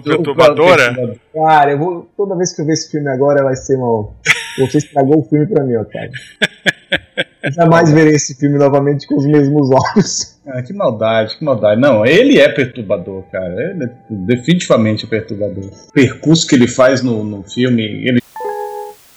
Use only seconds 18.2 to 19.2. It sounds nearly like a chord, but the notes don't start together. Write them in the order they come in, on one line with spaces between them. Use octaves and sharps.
A5 B4 G#4 G#5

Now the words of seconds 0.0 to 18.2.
perturbadora? Cara, eu vou. Toda vez que eu ver esse filme agora vai ser uma. Você estragou o filme pra mim, Otávio. Eu jamais verei esse filme novamente com os mesmos olhos. Ah, que maldade, que maldade. Não, ele é perturbador, cara. Ele é definitivamente perturbador. O percurso que ele faz no, no filme, ele